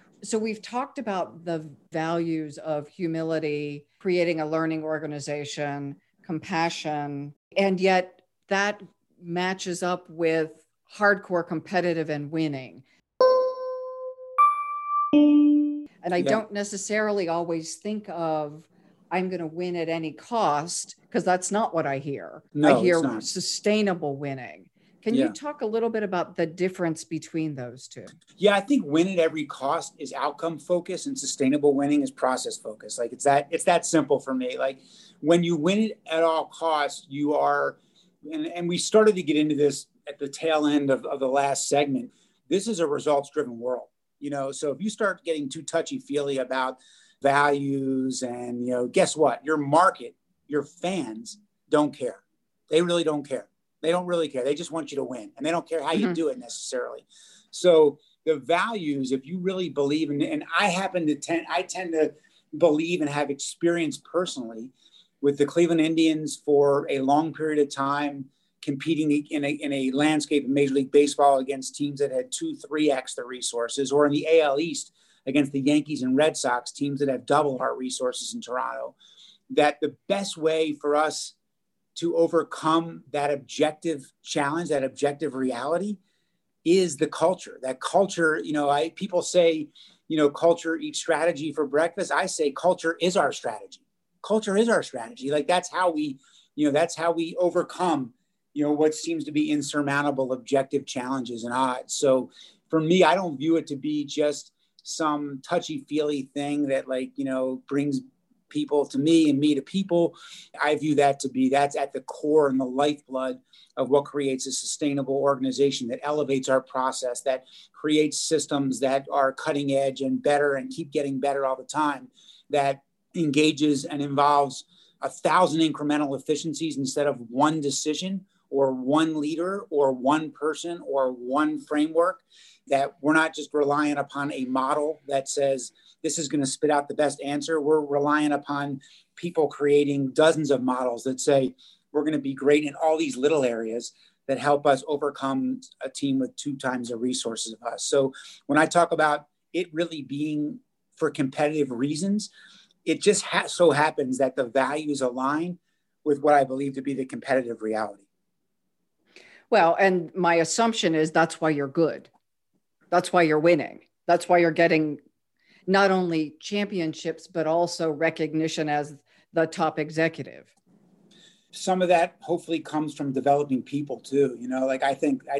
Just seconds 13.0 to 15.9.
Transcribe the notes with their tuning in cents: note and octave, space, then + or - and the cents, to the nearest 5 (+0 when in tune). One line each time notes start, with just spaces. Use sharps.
C5 -35
D6 -5
D4 +5